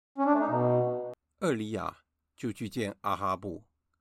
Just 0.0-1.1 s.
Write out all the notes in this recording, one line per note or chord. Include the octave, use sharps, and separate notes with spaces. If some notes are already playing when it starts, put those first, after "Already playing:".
C#4
D4
A3
D#4
B2